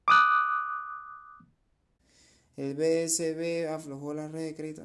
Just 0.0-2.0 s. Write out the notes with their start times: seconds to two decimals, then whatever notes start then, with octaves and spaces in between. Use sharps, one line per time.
0.08 D6 D#6 F#6